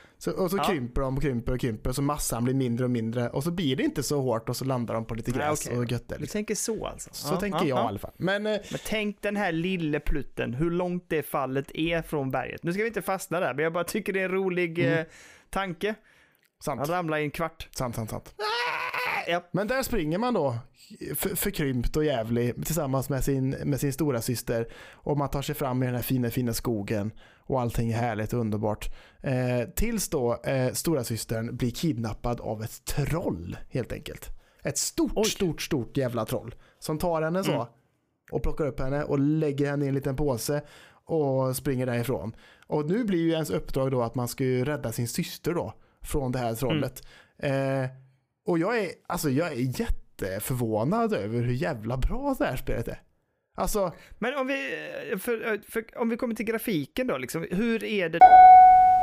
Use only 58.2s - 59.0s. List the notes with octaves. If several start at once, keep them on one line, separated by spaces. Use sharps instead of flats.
F#5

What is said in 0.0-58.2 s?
Så, och så Ja. krymper de och krymper och krymper så massan blir mindre och mindre. Och så blir det inte så hårt och så landar de på lite Nej, gräs okej. och götte. Du Liksom. tänker så alltså? Så Ja, tänker ja, jag ja. i alla fall. Men eh, Men tänk den här lille plutten, hur långt det fallet är från berget. Nu ska vi inte fastna där, men jag bara tycker det är en rolig Mm. eh, tanke. sant, Han ramlar i en kvart. sant, sant, sant. Ja. Men där springer man då, för, förkrympt och jävlig, tillsammans med sin, med sin stora syster Och man tar sig fram i den här fina, fina skogen. Och allting är härligt och underbart. Eh, tills då eh, stora systern blir kidnappad av ett troll, helt enkelt. Ett stort, Oj. stort, stort jävla troll. Som tar henne så. Mm. Och plockar upp henne och lägger henne i en liten påse. Och springer därifrån. Och nu blir ju ens uppdrag då att man ska ju rädda sin syster då. Från det här trollet. Eh, och jag är, alltså jag är jätteförvånad över hur jävla bra det här spelet är. Alltså, Men om vi, för, för, om vi kommer till grafiken då, liksom, hur är det?